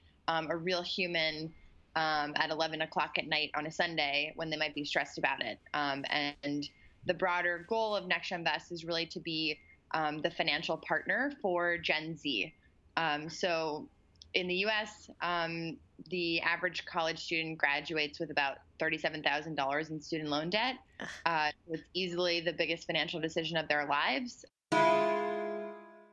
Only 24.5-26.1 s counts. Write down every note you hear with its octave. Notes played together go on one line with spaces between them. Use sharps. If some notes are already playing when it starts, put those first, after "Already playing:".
G#3 E4 F4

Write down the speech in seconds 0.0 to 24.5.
a real human um, at 11 o'clock at night on a Sunday when they might be stressed about it. Um, and the broader goal of Next Gen Vest is really to be the financial partner for Gen Z. so in the U.S., um, the average college student graduates with about $37,000 in student loan debt. Uh, it's easily the biggest financial decision of their lives.